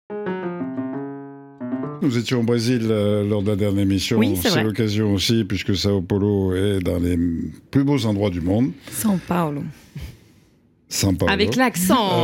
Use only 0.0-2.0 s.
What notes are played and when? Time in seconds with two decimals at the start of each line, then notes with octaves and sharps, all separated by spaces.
0.10 G#3
0.26 F#3
0.43 F3
0.60 C3
0.77 C3
0.93 C#3
1.61 B2
1.72 C3
1.83 D3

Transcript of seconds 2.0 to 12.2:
Nous étions au Brésil euh, lors de la dernière émission. Oui, c'est l'occasion aussi, puisque Sao Paulo est dans les plus beaux endroits du monde. São Paulo. Paulo. Avec l'accent.